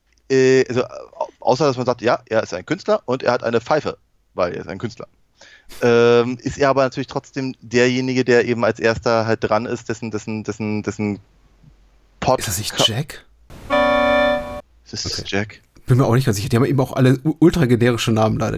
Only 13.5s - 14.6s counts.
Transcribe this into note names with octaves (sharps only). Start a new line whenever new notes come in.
B3 C#4 D5